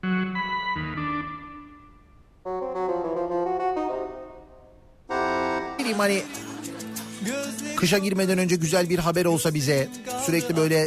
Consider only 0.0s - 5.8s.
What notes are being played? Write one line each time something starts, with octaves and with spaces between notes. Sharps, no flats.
F#3
B5
D#2
D4
F#3
C4
F#3
F3
E3
F3
F3
F#4
F#4
D#4
C3
F2 E4 G4 C5 F#5 A#5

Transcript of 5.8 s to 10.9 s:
bileyim hani kışa girmeden önce güzel bir haber olsa bize sürekli böyle